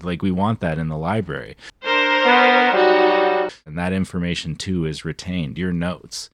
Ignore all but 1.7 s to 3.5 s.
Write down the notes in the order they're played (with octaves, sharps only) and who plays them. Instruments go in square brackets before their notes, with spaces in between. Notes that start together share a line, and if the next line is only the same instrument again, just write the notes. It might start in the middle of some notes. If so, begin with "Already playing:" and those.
[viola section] D4 A#4 C5
[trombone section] B3
[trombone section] F#3 G3 [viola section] D#4 F#4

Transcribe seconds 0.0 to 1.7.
Like we want that in the library.